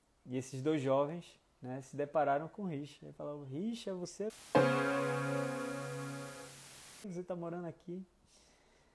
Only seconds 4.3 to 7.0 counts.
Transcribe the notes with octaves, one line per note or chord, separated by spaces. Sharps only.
C#3 B3 C#4 C5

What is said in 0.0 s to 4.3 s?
e esses dois jovens né, se depararam com o Rich. Ele falou: Rich, é você?